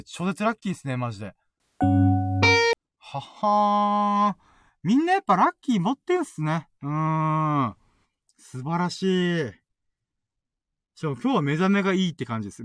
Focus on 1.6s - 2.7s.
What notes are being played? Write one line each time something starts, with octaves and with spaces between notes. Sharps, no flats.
G2 C#4 F#5
A#4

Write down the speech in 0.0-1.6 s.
超絶ラッキーですね、マジで。